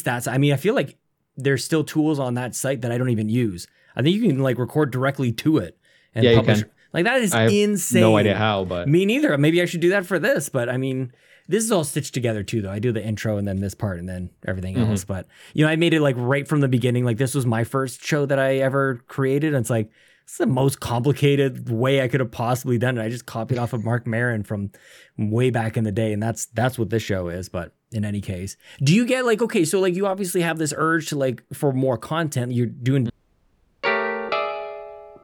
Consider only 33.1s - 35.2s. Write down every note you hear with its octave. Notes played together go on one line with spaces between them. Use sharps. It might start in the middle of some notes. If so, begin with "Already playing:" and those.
A3 G4 A#4 C#5
G#4 D5 E5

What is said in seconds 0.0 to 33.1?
that's, I mean, I feel like there's still tools on that site that I don't even use. I think you can like record directly to it and Yeah, you publish. can. Like that is I insane. No idea how, but Me neither. Maybe I should do that for this, but I mean, this is all stitched together too, though. I do the intro and then this part and then everything Mhm. else. But you know, I made it like right from the beginning. Like this was my first show that I ever created, and it's like it's the most complicated way I could have possibly done it. I just copied off of Marc Maron from way back in the day, and that's that's what this show is. But in any case, do you get like okay? So like you obviously have this urge to like for more content. You're doing Mhm.